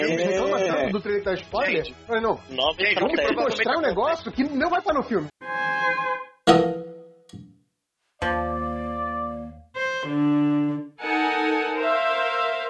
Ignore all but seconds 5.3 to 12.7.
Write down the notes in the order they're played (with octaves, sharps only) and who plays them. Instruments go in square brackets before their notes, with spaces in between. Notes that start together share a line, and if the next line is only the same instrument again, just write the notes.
[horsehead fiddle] C5 G#5
[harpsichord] E3 F3 A4 A#4 F#5 D#6
[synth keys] D#2 [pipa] F3 [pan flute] A#3 [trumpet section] D5
[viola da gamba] C5
D3
[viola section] D#4 A4 A#4 F#5 G#5 A5
A#4 C5 E5 F5